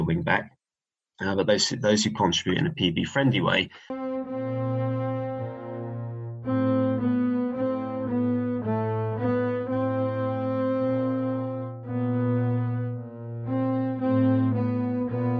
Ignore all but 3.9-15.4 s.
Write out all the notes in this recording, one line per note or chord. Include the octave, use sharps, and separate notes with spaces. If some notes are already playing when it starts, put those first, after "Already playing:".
Already playing: C4
A#2 C4
A#2
A2 C4
B3
A2 C4
B3
A2 A3
B3
A2 C4
A#2
A#2 B3
A#2
C4
A2 C4
B3
A#2 B3